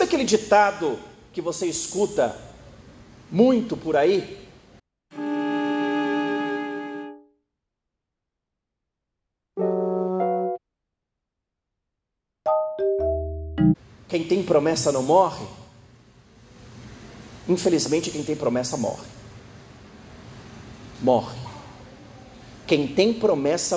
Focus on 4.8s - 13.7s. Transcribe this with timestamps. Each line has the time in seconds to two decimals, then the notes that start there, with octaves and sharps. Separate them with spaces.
5.16 D4 G#4
9.57 F#3 G4 A4 D#5
10.20 F#4 B4 F5
12.46 D#5 G5 A5 D#6
12.79 G4 D#5
12.99 D#2 E5
13.58 C#3 E3 G3 D#4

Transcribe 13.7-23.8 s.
Quem tem promessa não morre? Infelizmente, quem tem promessa morre. Morre. Quem tem promessa